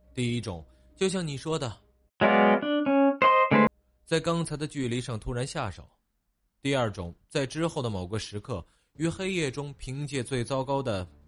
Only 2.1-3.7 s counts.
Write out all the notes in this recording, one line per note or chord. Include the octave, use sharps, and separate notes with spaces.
F#3 G#3 B3 D5 F5
D4
C#4
C5 D#5 F#5 C6
D3 G#3 A3 B4 C5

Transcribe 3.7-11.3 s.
在刚才的距离上突然下手；第二种，在之后的某个时刻，于黑夜中凭借最糟糕的